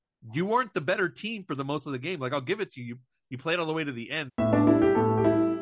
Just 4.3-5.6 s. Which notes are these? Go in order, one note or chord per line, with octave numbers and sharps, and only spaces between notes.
A2 E5
D4
G3 E4
G4
A2 A4
G4
G3 E4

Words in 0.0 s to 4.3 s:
you weren't the better team for the most of the game. Like, I'll give it to you. You played all the way to the end.